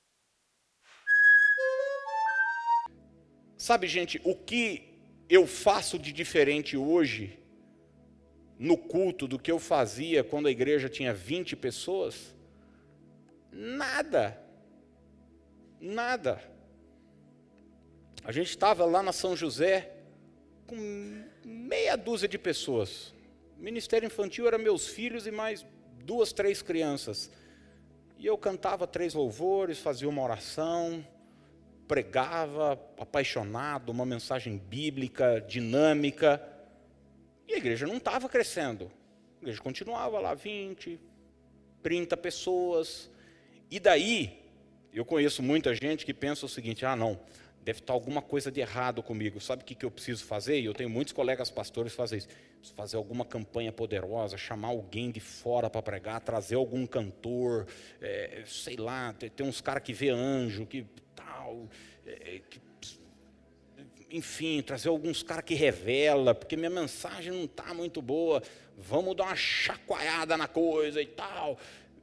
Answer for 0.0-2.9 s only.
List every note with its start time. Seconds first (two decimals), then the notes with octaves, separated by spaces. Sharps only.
1.07 G#6
1.58 C5
1.78 C#5
2.06 A5
2.28 G6
2.45 A#5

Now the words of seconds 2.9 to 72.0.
Sabe, gente, o que eu faço de diferente hoje no culto do que eu fazia quando a igreja tinha 20 pessoas? Nada. Nada. A gente estava lá na São José com meia dúzia de pessoas. O ministério infantil era meus filhos e mais duas, três crianças. E eu cantava três louvores, fazia uma oração, pregava apaixonado, uma mensagem bíblica, dinâmica. E a igreja não estava crescendo. A igreja continuava lá 20, 30 pessoas. E daí, eu conheço muita gente que pensa o seguinte: ah, não, deve estar alguma coisa de errado comigo. Sabe o que, que eu preciso fazer? E eu tenho muitos colegas pastores que fazem isso. Preciso fazer alguma campanha poderosa, chamar alguém de fora para pregar, trazer algum cantor, é, sei lá, tem uns caras que vê anjo, que tal, é, que, enfim, trazer alguns caras que revela, porque minha mensagem não está muito boa. Vamos dar uma chacoalhada na coisa e tal